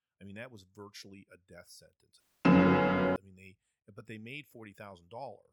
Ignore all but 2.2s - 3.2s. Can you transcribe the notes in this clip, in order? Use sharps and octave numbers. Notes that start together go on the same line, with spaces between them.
G1 F#2 C#4 E7